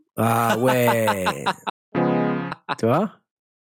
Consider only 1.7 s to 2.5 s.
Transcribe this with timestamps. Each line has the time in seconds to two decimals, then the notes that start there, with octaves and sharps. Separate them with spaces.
1.95 C#3 F3 G#3 B3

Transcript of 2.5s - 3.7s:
tu vois?